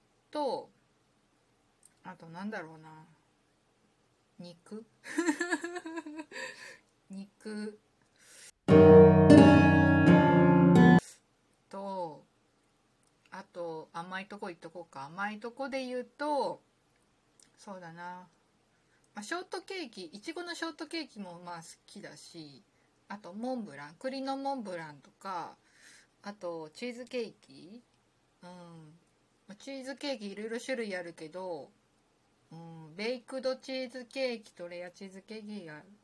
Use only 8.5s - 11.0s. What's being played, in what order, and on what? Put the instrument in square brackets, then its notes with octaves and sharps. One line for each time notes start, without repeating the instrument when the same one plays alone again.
[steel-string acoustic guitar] F#2 D#3
D4
C#4
F2 D3 F3
B3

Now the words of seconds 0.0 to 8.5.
とあとなんだろうな。肉？肉